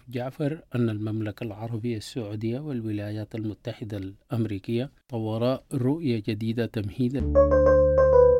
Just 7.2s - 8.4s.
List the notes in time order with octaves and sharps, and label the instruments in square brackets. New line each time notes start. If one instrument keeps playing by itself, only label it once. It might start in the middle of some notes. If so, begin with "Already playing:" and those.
Already playing: [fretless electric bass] D2 D3
[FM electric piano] C#5
C5
C5
C5
B4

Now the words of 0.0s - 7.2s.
جعفر أن المملكة العربية السعودية والولايات المتحدة الأمريكية طورا رؤية جديدة تمهيدا